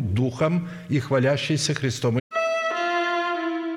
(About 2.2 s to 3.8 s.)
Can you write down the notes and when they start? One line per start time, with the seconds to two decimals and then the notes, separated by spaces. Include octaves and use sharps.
2.33 E5
2.73 F4
3.37 E4